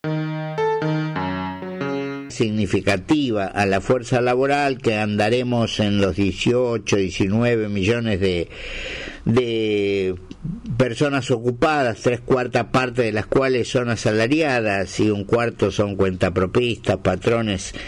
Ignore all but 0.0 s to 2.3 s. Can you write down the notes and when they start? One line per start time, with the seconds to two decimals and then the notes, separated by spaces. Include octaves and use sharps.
0.04 D#3
0.58 A4
0.82 D#3
1.16 F#2
1.62 F#3
1.81 C#3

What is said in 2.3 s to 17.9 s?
significativa a la fuerza laboral, que andaremos en los 18, 19 millones de, de personas ocupadas, tres cuartas partes de las cuales son asalariadas y un cuarto son cuentapropistas, patrones